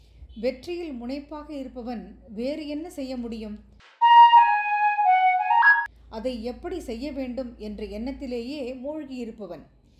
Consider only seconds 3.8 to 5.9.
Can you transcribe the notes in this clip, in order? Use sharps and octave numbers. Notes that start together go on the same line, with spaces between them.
A#5
G#5
F#5
G#5
A#5
G#6